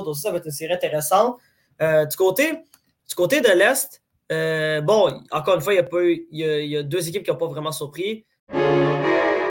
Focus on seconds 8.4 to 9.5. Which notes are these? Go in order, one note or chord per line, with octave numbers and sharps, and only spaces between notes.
D3 C#4 F4 G#4 A4 C#5
E4 F#4 G#4 A#4 C5 D5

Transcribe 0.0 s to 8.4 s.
Donc ça va être une série intéressante. du, côté, du côté de l'Est, bon, encore une fois, il y, a deux équipes qui n'ont pas vraiment surpris.